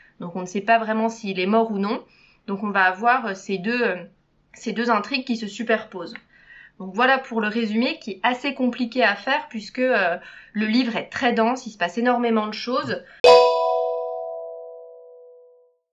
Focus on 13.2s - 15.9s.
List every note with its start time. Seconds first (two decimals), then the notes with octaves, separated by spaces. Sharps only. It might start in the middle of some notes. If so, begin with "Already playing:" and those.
13.24 B4 C#5 E5 F#5 B5